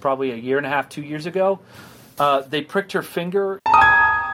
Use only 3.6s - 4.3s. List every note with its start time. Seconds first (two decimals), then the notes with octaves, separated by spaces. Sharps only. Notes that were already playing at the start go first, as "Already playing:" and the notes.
3.66 A5
3.70 A#5
3.74 D#6
3.78 G5
3.81 G#6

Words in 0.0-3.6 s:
probably a year and a half, two years ago, uh, they pricked her finger.